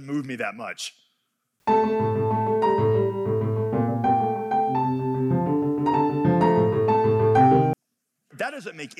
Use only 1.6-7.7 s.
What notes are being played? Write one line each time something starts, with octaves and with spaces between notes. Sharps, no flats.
A3 A5
A3
A2
A2
A3
A3
G3 A#5
A2
G3
G3
A2
A2
A3
A#2
A#2
A#2 G5
A3
A3
A3 G5
C3
A5
C3
C3
C3
F3
D3
D3
D3
A#5
D3 A5
D3
F3
A3 A#5
A2
A2
A3 A5
A2
A2
C3 G5
D#3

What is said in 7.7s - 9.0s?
That doesn't make